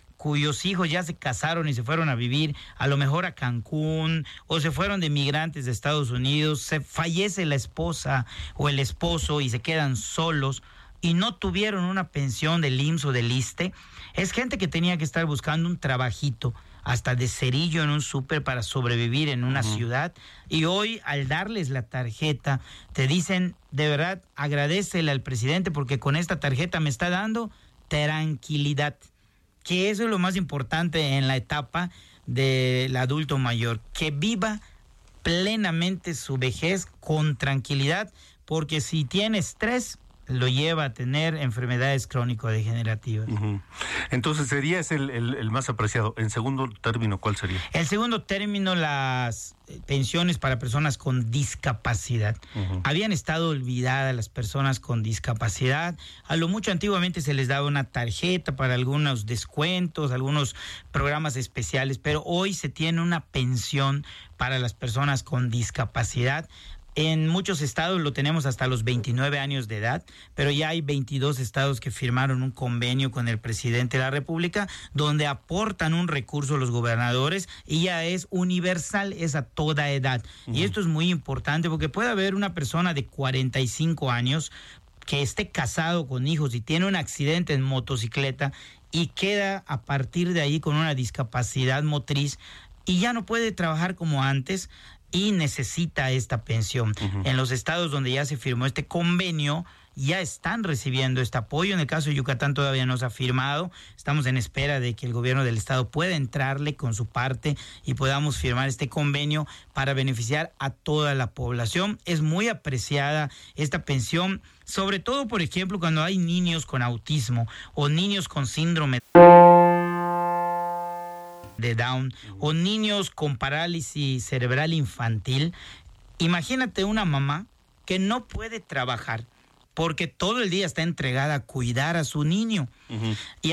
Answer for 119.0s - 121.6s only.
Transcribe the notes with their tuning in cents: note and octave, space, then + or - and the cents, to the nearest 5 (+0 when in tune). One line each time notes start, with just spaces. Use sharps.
F3 -5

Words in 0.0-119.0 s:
Cuyos hijos ya se casaron y se fueron a vivir a lo mejor a Cancún o se fueron de migrantes de Estados Unidos, se fallece la esposa o el esposo y se quedan solos y no tuvieron una pensión del IMSS o del ISTE, es gente que tenía que estar buscando un trabajito hasta de cerillo en un súper para sobrevivir en una ciudad. Y hoy al darles la tarjeta te dicen de verdad agradecele al presidente porque con esta tarjeta me está dando tranquilidad que eso es lo más importante en la etapa del adulto mayor, que viva plenamente su vejez con tranquilidad, porque si tiene estrés, lo lleva a tener enfermedades crónico-degenerativas. Entonces sería ese el, el- el más apreciado. En segundo término, ¿cuál sería? El segundo término, las pensiones para personas con discapacidad. Habían estado olvidadas las personas con discapacidad. A lo mucho antiguamente se les daba una tarjeta para algunos descuentos, algunos programas especiales, pero hoy se tiene una pensión para las personas con discapacidad. En muchos estados lo tenemos hasta los 29 años de edad, pero ya hay 22 estados que firmaron un convenio con el presidente de la República donde aportan un recurso a los gobernadores y ya es universal, es a toda edad. Y esto es muy importante porque puede haber una persona de 45 años que esté casado con hijos y tiene un accidente en motocicleta y queda a partir de ahí con una discapacidad motriz y ya no puede trabajar como antes y necesita esta pensión. En los estados donde ya se firmó este convenio, ya están recibiendo este apoyo. En el caso de Yucatán todavía no se ha firmado. Estamos en espera de que el gobierno del estado pueda entrarle con su parte y podamos firmar este convenio para beneficiar a toda la población. Es muy apreciada esta pensión, sobre todo, por ejemplo, cuando hay niños con autismo o niños con síndrome